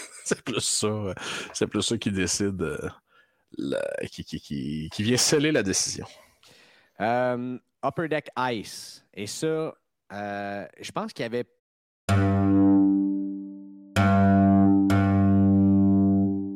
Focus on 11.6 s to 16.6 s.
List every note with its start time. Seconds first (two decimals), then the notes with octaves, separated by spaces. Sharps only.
12.09 G2
13.96 G2
14.90 G2